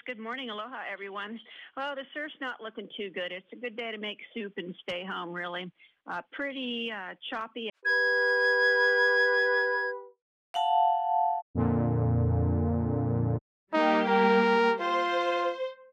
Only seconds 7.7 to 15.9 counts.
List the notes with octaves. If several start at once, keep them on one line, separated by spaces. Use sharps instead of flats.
G4 B4 G#6
F5 F#5 A5
F2 A#2 D3
G3 A#3 D#4 G4
A#4
F4 C5